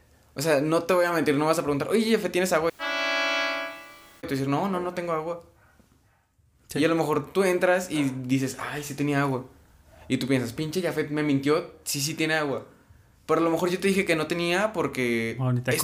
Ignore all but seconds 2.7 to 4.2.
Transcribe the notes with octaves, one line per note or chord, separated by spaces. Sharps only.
C#4 D4 E4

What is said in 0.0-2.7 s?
O sea, no te voy a mentir, no vas a preguntar, oye, Jefe, ¿tienes agua?